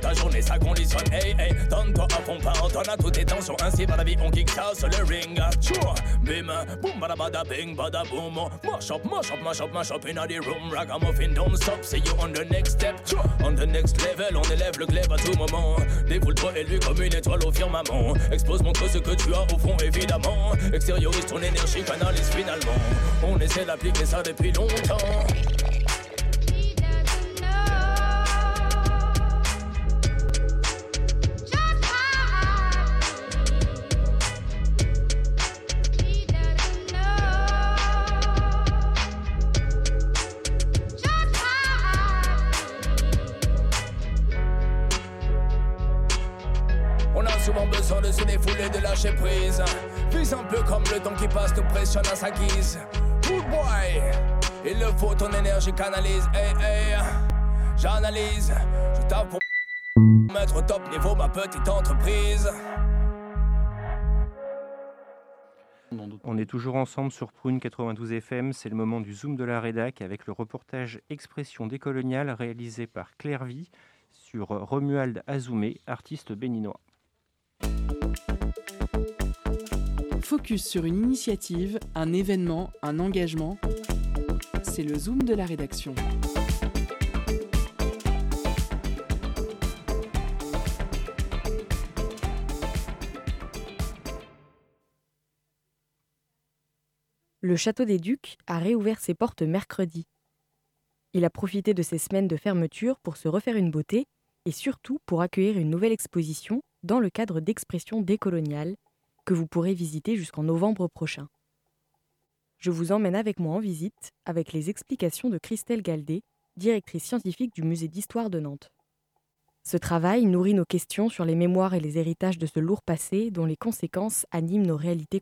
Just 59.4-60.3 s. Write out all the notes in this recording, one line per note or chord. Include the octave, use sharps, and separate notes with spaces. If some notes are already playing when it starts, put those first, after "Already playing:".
B6
A2